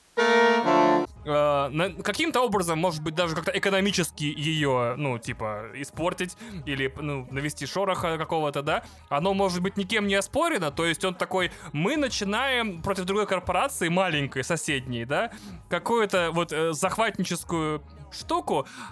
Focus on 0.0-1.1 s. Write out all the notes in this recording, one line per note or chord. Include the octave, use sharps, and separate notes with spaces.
A3 A#3 A#4
D3 F3 F#3 A3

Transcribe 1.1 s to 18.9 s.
э, каким-то образом, может быть, даже как-то экономически ее, ну, типа, испортить или, ну, навести шороха какого-то, да, оно может быть никем не оспорено, то есть он такой, мы начинаем против другой корпорации, маленькой, соседней, да, какую-то вот э, захватническую штуку,